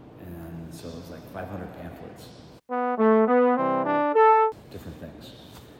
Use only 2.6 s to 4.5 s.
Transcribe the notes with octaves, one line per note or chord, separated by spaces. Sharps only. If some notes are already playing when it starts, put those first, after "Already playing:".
B3
A3
B3
C3 E3 G3 C4
D4
A4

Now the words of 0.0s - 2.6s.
and so it was like 500 pamphlets,